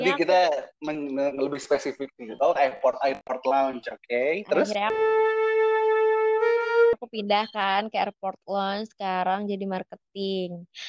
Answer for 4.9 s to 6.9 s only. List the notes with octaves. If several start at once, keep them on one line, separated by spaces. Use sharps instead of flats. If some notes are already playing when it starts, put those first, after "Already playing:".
Already playing: A4
A#4
A#4